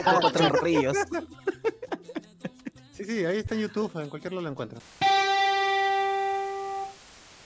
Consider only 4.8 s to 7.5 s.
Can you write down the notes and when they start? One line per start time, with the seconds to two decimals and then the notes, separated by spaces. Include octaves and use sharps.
5.02 G4 G5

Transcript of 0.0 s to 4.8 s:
Otros ríos. Sí, sí, ahí está en YouTube, en cualquier lado lo encuentran.